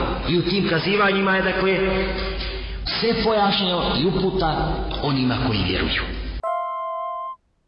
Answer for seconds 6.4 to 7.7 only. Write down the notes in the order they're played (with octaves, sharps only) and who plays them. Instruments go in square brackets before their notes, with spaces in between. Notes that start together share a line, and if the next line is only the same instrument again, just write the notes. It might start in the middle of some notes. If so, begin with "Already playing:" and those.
[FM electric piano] E5 F5 [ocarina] C6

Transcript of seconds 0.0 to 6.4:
I u tim kazivanjima je dakle sve pojašnjeno i uputa onima koji vjeruju.